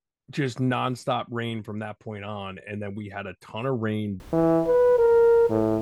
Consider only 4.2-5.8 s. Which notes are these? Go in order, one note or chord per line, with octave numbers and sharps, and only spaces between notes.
E3
B4
A#4
A2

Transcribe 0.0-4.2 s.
just nonstop rain from that point on, and then we had a ton of rain